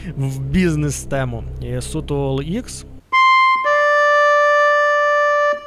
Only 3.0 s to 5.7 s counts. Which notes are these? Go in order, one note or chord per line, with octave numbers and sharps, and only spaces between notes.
C6
D5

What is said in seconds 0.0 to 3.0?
в бізнес-тему. Суто OLX.